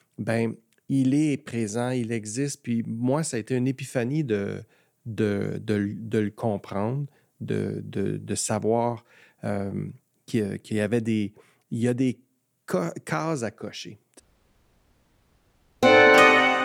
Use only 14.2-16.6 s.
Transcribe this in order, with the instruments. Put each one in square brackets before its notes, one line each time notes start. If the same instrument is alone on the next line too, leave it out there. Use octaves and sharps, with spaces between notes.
[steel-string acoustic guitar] C4 [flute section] D#4 A4 D5 [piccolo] F#5
[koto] G4 D#5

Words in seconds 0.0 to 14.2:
ben il est présent, il existe. Puis moi, ça a été une épiphanie de, de, de, le comprendre, de, de savoir euh, qu'il y avait des, il y a des cases à cocher